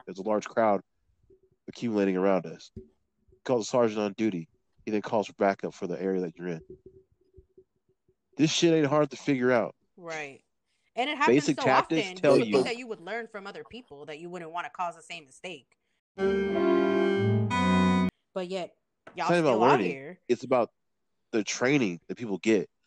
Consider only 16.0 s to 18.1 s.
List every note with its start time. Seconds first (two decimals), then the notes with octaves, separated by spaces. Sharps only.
16.18 D2 G3 A#3
16.50 C#4 E4 F4
17.16 A2 G#3
17.51 F#2 B3 C4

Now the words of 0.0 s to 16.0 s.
There's a large crowd accumulating around us. Call the sergeant on duty. He then calls for backup for the area that you're in. This shit ain't hard to figure out. Right. And it happens Basic so tactics often. tell you would you- think that you would learn from other people that you wouldn't want to cause the same mistake,